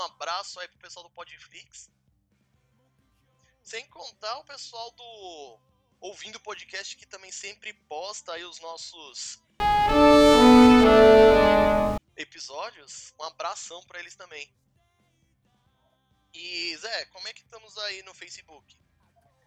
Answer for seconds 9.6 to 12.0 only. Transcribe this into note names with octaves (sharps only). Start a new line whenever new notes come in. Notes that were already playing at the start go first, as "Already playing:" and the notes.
Already playing: G#4
D4 A4
B3
A3 D4
G#3